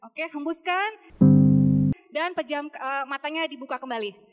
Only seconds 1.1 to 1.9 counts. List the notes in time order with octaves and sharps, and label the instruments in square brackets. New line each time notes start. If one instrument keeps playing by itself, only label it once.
[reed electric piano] G2 D3 G3 C4